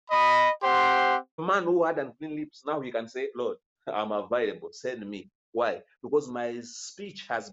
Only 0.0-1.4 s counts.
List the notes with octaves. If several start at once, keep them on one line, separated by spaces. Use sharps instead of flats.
D#5 B5
C4 G4 C5 F#5 C6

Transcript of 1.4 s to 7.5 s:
man who had unclean lips, now he can say, Lord, I'm available, send me. Why? Because my speech has